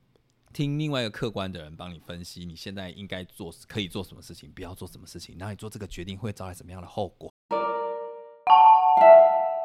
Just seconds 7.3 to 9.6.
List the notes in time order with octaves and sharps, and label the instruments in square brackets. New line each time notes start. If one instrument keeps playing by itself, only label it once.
[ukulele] A#4 D5
[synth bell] F#5 A5
[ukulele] E5 F5